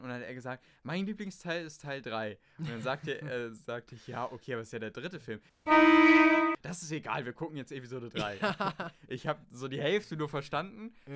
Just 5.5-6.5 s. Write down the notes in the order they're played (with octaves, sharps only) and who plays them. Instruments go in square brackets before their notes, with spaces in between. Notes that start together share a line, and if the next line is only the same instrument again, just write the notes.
[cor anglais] D#4 [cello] E4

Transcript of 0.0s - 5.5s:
Und dann hat er gesagt, mein Lieblingsteil ist Teil 3. Und dann sagte, äh, sagte ich, ja, okay, aber ist ja der dritte Film.